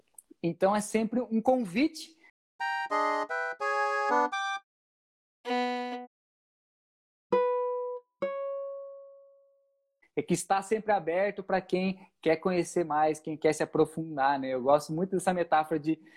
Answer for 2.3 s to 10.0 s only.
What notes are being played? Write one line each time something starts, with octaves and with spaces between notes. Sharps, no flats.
G5 A#5
D4 G#4 D#5 C6
B4 E5 G5
G#4 C#5 G#5
B3 D4
G5 D6
B3
B4
C#5